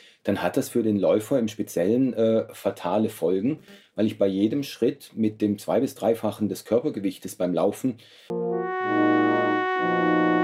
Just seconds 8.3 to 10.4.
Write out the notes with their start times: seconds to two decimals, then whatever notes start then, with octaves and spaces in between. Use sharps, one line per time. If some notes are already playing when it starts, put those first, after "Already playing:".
Already playing: F3 A#3 F4 A#4
8.52 F#4
8.83 A#2 G#3 D#4
9.77 A#2 F3 B3 D#4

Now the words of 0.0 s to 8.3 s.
dann hat das für den Läufer im Speziellen äh, fatale Folgen, weil ich bei jedem Schritt mit dem zwei- bis dreifachen des Körpergewichtes beim Laufen